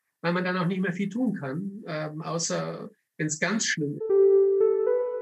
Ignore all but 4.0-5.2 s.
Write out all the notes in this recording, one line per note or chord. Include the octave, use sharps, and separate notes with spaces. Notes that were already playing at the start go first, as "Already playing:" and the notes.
Already playing: A4
G4
A4
B4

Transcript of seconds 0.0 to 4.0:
weil man dann auch nicht mehr viel tun kann, ähm, außer wenn es ganz schlimm